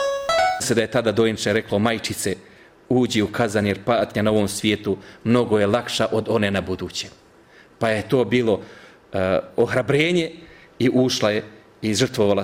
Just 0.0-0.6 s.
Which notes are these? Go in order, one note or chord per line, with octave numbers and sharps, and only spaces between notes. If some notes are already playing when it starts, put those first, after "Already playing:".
Already playing: C#5
E5
F#5